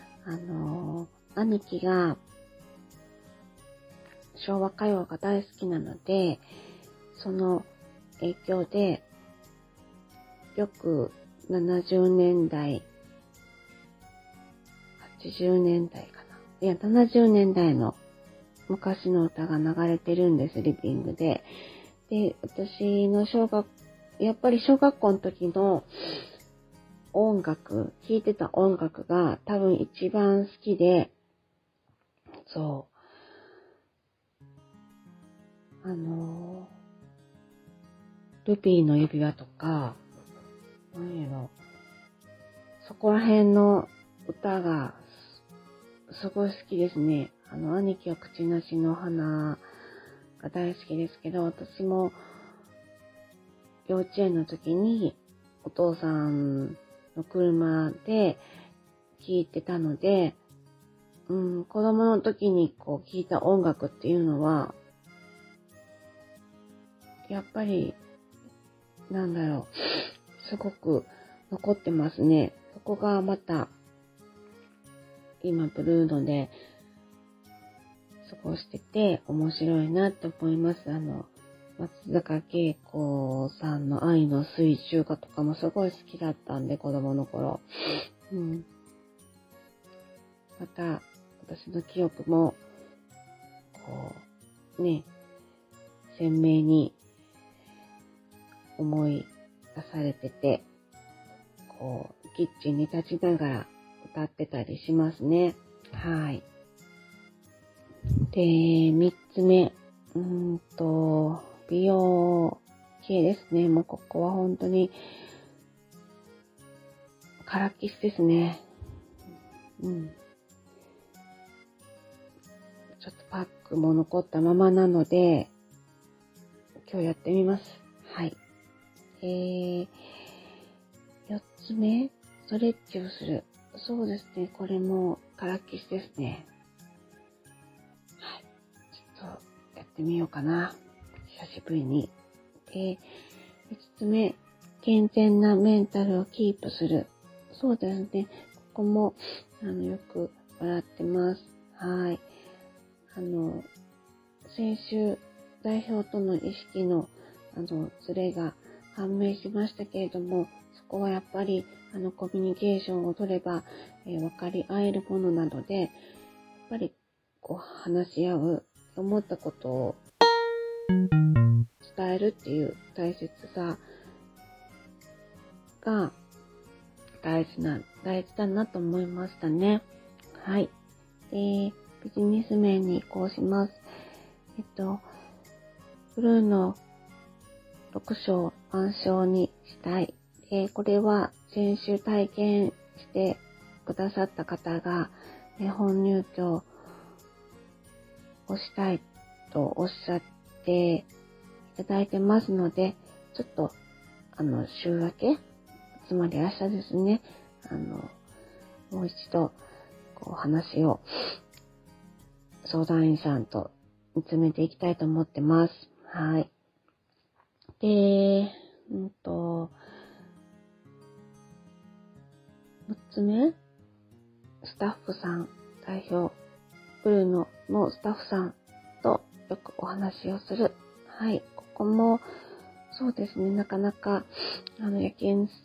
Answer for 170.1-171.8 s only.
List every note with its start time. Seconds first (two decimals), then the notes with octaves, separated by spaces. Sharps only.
170.21 A#4
170.89 F#3
171.12 D#3
171.36 A#2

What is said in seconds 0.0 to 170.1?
あのー、兄貴が、昭和歌謡が大好きなので、その影響で、よく 70年代、80年代かな。いや、70年代の 昔の歌が流れてるんです、リビングで。で、私の小学、やっぱり小学校の時の音楽、聴いてた音楽が多分一番好きで、そう。あのールピーの指輪とか、何やろ、そこら辺の歌がすごい好きですね。あの、兄貴は口なしの花が大好きですけど、私も幼稚園の時にお父さんの車で聴いてたので、うん、子供の時にこう聴いた音楽っていうのは、やっぱりなんだろう、すごく残ってますね。そこがまた、今ブルーノで過ごしてて面白いなって思います。あの、松坂慶子さんの愛の水中画とかもすごい好きだったんで、子供の頃。うん。また、私の記憶も、こう、ね、鮮明に思い出されてて、こう、キッチンに立ちながら歌ってたりしますね。はい。で、三つ目、うんと、美容系ですね。もうここは本当に、カラキスですね。うん。ちょっとパックも残ったままなので、今日やってみます。えー、四つ目、ストレッチをする。そうですね、これもからっきしですね。はい。ちょっとやってみようかな。久しぶりに。で、五つ目、健全なメンタルをキープする。そうですね。ここも、あの、よく笑ってます。はい。あの、先週、代表との意識のあの、ズレが判明しましたけれども、そこはやっぱり、あの、コミュニケーションを取れば、えー、分かり合えるものなので、やっぱり、こう、話し合う、思ったことを